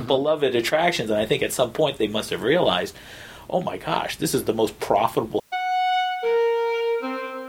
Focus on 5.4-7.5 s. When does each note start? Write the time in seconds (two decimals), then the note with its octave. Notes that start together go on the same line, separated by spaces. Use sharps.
5.53 F#5
6.24 A#4
7.02 C4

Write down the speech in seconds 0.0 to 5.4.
beloved attractions. And i think at some point they must have realized oh my gosh, this is the most profitable